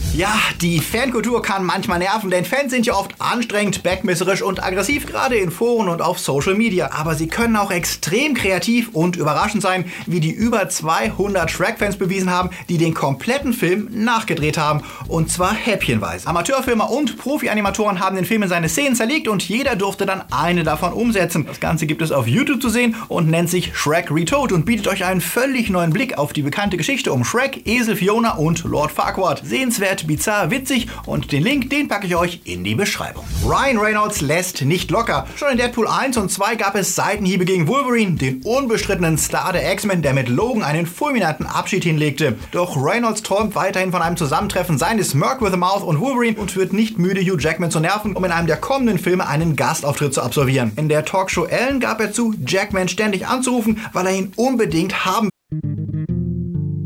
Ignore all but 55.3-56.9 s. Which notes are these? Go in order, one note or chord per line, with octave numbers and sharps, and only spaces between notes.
D#3
G#2 D3
D#3
D3
D#3
E2 B2 F3
G2 D3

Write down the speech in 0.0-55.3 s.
Ja, die Fankultur kann manchmal nerven, denn Fans sind ja oft anstrengend, backmesserisch und aggressiv, gerade in Foren und auf Social Media. Aber sie können auch extrem kreativ und überraschend sein, wie die über 200 Shrek-Fans bewiesen haben, die den kompletten Film nachgedreht haben. Und zwar häppchenweise. Amateurfilmer und Profi-Animatoren haben den Film in seine Szenen zerlegt und jeder durfte dann eine davon umsetzen. Das Ganze gibt es auf YouTube zu sehen und nennt sich Shrek Retold und bietet euch einen völlig neuen Blick auf die bekannte Geschichte um Shrek, Esel, Fiona und Lord Farquaad. Sehenswert, bizarr, witzig und den Link, den packe ich euch in die Beschreibung. Ryan Reynolds lässt nicht locker. Schon in Deadpool 1 und 2 gab es Seitenhiebe gegen Wolverine, den unbestrittenen Star der X-Men, der mit Logan einen fulminanten Abschied hinlegte. Doch Reynolds träumt weiterhin von einem Zusammentreffen seines Merc with a Mouth und Wolverine und wird nicht müde, Hugh Jackman zu nerven, um in einem der kommenden Filme einen Gastauftritt zu absolvieren. In der Talkshow Ellen gab er zu, Jackman ständig anzurufen, weil er ihn unbedingt haben